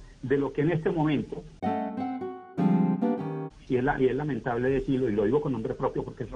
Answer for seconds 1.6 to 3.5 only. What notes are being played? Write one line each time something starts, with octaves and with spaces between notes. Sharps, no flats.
A3 C#4 D#5 F#5
C4 F#5
F#4
D3 F3 G3 G#3 C4 D4
A#3 B3 D4 G4
D#3 C#4 G4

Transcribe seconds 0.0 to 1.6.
de lo que en este momento,